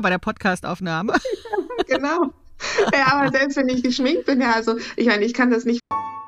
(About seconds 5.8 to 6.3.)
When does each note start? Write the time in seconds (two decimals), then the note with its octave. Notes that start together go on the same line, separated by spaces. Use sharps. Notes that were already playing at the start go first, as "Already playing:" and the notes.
5.91 A5 C#6